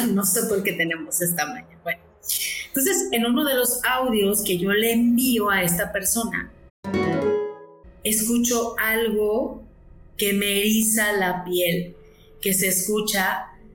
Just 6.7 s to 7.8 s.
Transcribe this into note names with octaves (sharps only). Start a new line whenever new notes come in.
G3
F#4
E3
C#4
G#4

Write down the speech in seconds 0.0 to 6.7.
No sé por qué tenemos esta maña. Bueno, entonces en uno de los audios que yo le envío a esta persona,